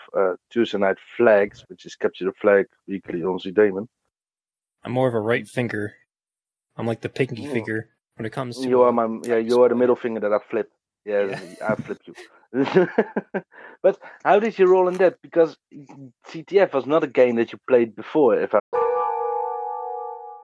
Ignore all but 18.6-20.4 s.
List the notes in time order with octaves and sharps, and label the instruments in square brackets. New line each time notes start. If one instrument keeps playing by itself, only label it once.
[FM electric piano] A#4 B4 F#5 G#5 A5 D6